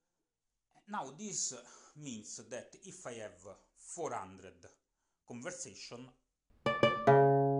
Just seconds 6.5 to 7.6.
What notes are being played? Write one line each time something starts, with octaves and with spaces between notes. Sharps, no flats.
D5
D5
C#3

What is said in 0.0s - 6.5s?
Now, this uh, means that if I have 400 conversation,